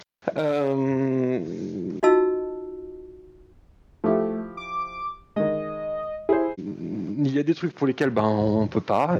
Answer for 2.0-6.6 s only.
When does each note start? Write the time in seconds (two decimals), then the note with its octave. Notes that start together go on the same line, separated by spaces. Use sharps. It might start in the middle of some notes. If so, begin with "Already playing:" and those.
2.03 D#4 F4 F#4 D#5 A5 E6
4.04 F3 A3 E4 G4
4.57 D6
5.36 D#3 G#3 D#5
6.29 E4 G#4 C5